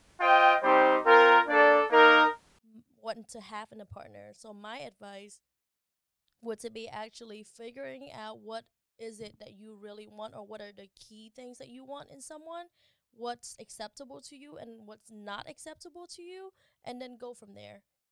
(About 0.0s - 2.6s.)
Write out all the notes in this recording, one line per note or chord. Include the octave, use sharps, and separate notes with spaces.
F4 C5 D#5 G5
G3 C4 D#4 G4 C5
C4 F4 A#4
A#3 D4 A4 D5
A#3 D#4 A#4